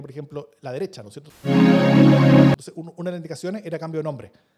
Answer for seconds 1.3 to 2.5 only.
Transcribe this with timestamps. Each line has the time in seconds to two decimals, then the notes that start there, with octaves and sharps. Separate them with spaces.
1.43 C#3 F3 G#3 C4 D#4 C#5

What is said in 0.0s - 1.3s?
por ejemplo, la derecha, ¿no es cierto?